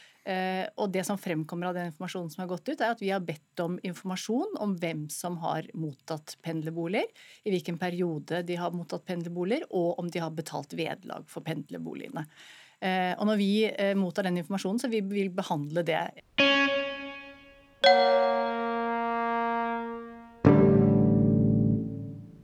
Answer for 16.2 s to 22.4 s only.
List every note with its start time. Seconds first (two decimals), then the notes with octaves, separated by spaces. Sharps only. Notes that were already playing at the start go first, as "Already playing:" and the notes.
16.40 C#4
17.84 A#3 C#5 F#5
20.45 A1 D3 G3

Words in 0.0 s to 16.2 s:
Eh, og Det som fremkommer av den informasjonen som har gått ut, er at vi har bedt om informasjon om hvem som har mottatt pendlerboliger, i hvilken periode de har mottatt pendlerboliger, og om de har betalt vederlag for pendlerboligene. Eh, og Når vi eh, mottar den informasjonen, så vil vi behandle det